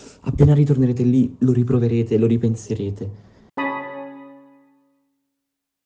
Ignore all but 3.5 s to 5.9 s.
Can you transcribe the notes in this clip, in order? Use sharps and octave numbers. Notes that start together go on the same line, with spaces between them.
C#4 C#5 A5 B5 D#6